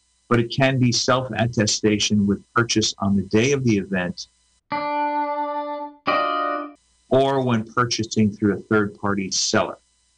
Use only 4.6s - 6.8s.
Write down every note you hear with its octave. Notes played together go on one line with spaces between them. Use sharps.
D4
D4 F4 F#4 D5 D#5